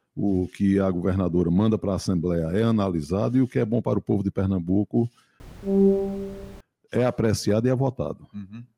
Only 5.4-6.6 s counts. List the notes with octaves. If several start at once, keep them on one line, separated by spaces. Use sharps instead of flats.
G3